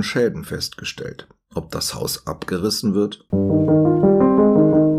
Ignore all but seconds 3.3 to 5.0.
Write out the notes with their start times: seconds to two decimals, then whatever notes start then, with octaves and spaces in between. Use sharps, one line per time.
3.33 G2
3.50 D#3
3.68 D#3
3.85 F4
4.03 G3
4.20 C4
4.38 G#3
4.55 D#3
4.72 D#3